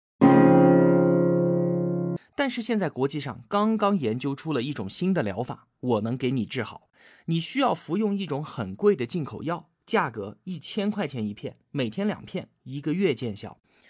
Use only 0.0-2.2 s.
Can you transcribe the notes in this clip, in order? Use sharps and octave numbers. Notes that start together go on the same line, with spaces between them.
C#3 F3 C4 D#4